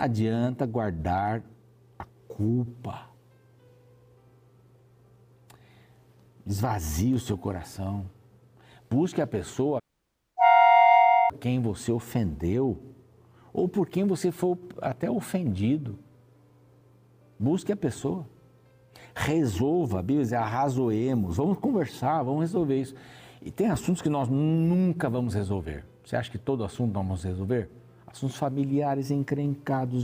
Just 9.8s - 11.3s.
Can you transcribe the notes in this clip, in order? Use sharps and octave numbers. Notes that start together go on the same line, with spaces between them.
F5 F#5 A#5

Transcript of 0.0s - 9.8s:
adianta guardar a culpa. Esvazie o seu coração. Busque a pessoa